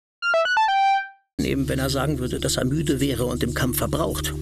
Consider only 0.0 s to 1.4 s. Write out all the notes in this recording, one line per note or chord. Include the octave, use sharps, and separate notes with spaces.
F6
E5
F#6
A5
G5